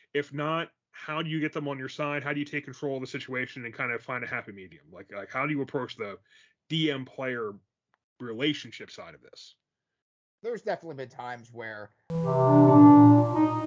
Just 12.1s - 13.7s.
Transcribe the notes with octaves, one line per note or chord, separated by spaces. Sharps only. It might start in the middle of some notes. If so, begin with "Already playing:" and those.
Already playing: E3
C3 G4
E3 D4
C#4
A#2 D4
A#2
A#2
A#2 D#4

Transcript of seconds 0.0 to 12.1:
If not, how do you get them on your side? How do you take control of the situation and kind of find a happy medium? Like, like how do you approach the DM player relationship side of this? There's definitely been times where